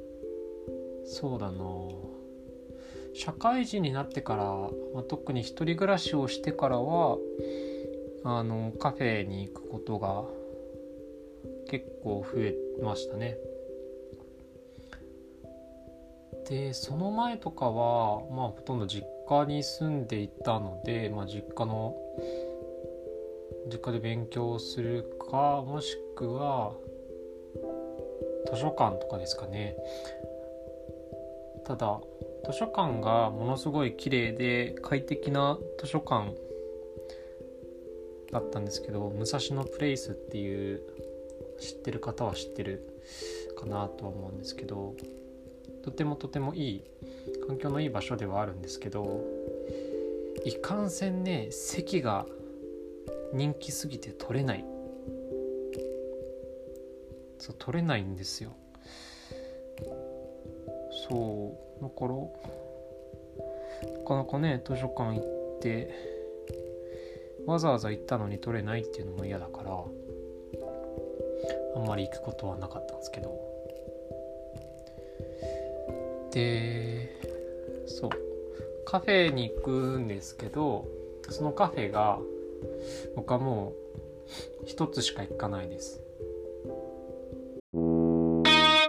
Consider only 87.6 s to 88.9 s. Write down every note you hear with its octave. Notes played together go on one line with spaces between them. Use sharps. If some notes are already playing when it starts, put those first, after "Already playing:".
E2
D#4 D#5